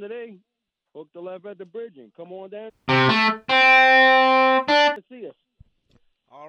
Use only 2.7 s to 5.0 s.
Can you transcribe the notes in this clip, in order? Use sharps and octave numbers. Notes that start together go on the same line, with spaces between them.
C3
A3
C4
D4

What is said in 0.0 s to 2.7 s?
today, hook the left at the bridge and come on down